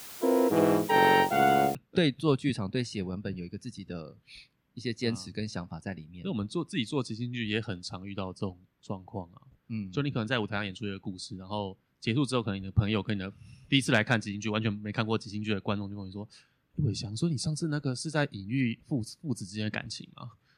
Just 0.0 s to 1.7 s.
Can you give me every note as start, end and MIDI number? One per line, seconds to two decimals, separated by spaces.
0.21 0.48 60
0.21 0.48 64
0.21 0.48 65
0.21 0.48 70
0.21 0.48 71
0.50 0.80 44
0.50 0.80 47
0.50 0.80 52
0.89 1.23 30
0.89 1.23 43
0.89 1.23 69
0.89 1.23 79
0.89 1.23 82
1.31 1.69 37
1.31 1.69 45
1.31 1.69 77
1.31 1.69 78